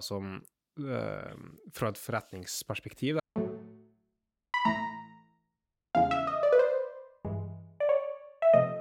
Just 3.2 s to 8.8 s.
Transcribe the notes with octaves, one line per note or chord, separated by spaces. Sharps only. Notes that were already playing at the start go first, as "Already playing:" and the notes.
A2 F#3 A3
B5
A2 E3 A3 A#5
E2 C#3 E3 G#3 F5
E5
D#5
D5
B4
C5
G2 E3 G#3
D5
C#5
E5
C3 F3 A3 D#5